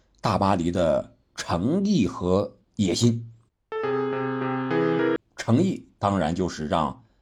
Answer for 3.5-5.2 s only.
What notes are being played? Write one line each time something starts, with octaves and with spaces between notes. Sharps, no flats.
A4
C3 G#4
C3
C3 G4
E3 G#4
E3 A#4